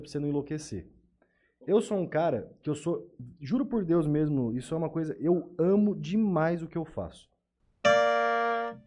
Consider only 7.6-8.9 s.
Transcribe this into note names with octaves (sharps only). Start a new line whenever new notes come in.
A#3 D5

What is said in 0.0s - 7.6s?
pra você não enlouquecer. Eu sou um cara que eu sou, juro por Deus mesmo, isso é uma coisa, eu amo demais o que eu faço.